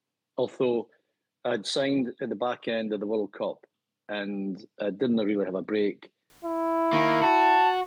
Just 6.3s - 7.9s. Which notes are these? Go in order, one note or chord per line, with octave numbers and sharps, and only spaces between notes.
E4
D#3 A#3
F#4 A5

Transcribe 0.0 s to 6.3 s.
although I'd signed at the back end of the World Cup, and I didn't really have a break.